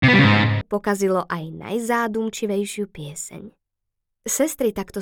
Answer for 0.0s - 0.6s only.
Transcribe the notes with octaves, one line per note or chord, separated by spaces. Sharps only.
C3
B3
G3
C#3
G#2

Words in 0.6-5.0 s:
pokazilo aj najzádumčivejšiu pieseň. Sestry takto